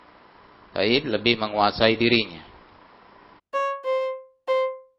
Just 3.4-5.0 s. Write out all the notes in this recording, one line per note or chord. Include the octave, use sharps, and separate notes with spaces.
C#5
C5
C5